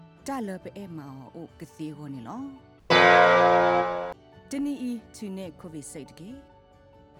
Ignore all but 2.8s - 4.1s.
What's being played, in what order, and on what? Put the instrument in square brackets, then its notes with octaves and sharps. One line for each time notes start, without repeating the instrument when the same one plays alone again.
[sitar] F2 A#2 B4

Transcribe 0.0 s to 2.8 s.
တာလပအဲမောအိုကစီဟိုနေလော